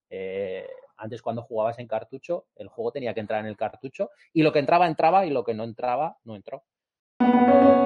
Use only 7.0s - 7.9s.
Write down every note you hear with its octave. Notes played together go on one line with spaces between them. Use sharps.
B3
B3
C#4
C#4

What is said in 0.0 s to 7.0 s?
eh, antes cuando jugabas en cartucho, el juego tenía que entrar en el cartucho y lo que entraba entraba y lo que no entraba no entró.